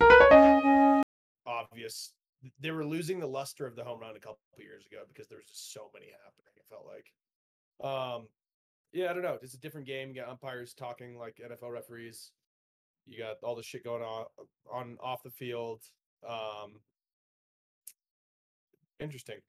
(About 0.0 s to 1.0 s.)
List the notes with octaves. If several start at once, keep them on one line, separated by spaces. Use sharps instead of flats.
A#4
B4
C#5
C#4 D#5
C#4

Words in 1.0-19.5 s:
obvious. They were losing the luster of the home run a couple years ago because there was just so many happening. It felt like, um, yeah, I don't know. It's a different game. You got umpires talking like NFL referees. You got all the shit going on on off the field. Um, interesting.